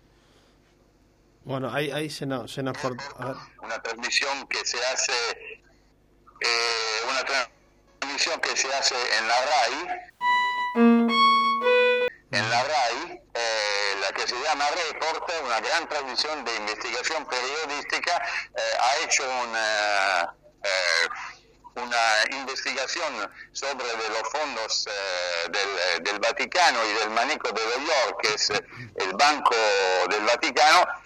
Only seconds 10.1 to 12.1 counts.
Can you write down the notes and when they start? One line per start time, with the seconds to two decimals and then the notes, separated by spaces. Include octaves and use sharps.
10.22 B5
10.75 A#3
11.10 C#6
11.62 B4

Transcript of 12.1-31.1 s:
en la RAI, eh, la que se llama Reporte, una gran transmisión de investigación periodística, eh, ha hecho una, una investigación sobre de los fondos del, del Vaticano y del Manico de York, que es el Banco del Vaticano,